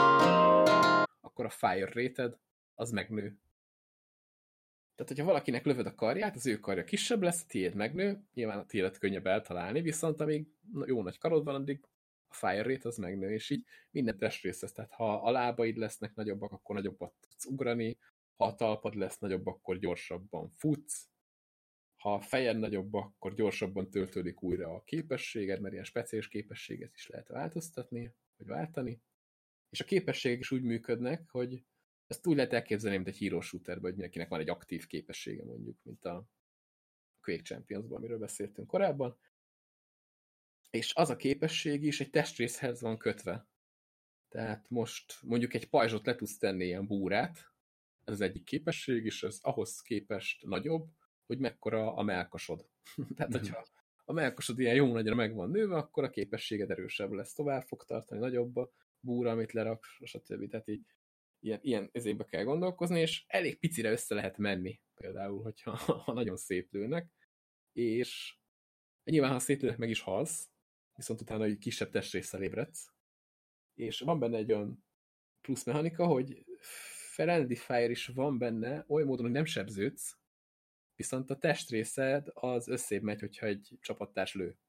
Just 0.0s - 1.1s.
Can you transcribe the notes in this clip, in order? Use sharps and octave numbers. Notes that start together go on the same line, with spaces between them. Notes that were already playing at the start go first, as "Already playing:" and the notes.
Already playing: C#3 A#3 C#4 F4 G4 A#4
F3 C4 D#4
C3 F3 G#3 F4
F4